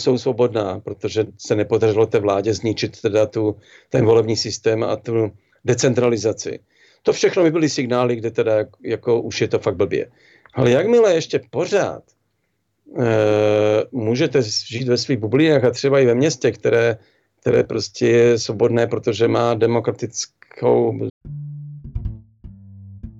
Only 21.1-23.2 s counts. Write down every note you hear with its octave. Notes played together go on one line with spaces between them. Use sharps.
D3
C3
A#2
A2
G2
A2